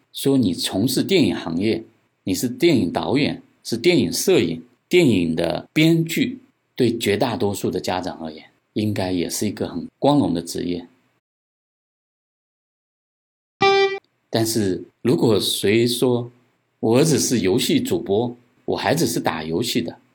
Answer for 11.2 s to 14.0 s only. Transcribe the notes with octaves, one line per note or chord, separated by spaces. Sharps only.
G4